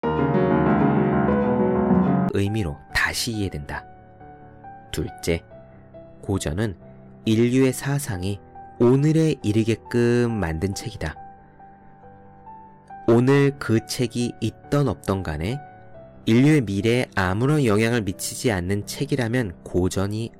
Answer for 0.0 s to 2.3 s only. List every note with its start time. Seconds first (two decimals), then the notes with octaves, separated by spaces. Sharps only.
0.03 D#2 A#4
0.19 C#3
0.34 F#3
0.50 D#2
0.66 C#2
0.81 C#3
0.97 F#3
1.12 C#2
1.28 C#2 B4
1.44 B2
1.59 F#3
1.75 C#2
1.90 F#2
2.06 C#3